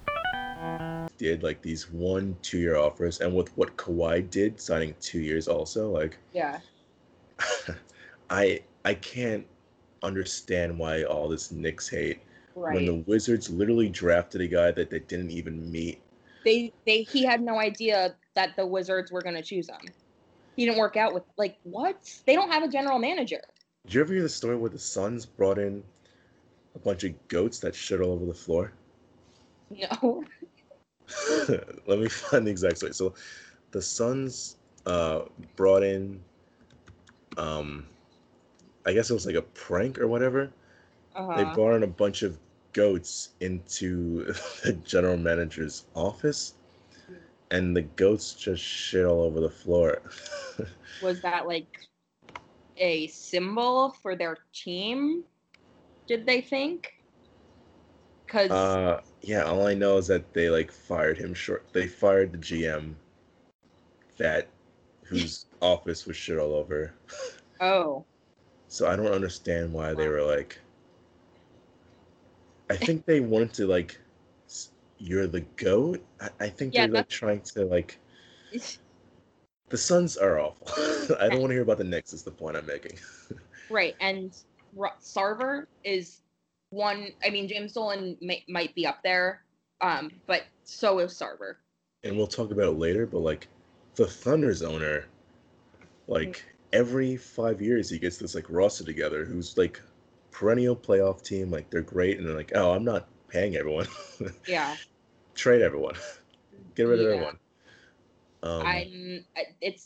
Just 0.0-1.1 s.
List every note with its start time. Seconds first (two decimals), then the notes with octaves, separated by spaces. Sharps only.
0.08 D5
0.16 E5
0.25 F#5
0.33 B3 G5
0.56 E3
0.80 E3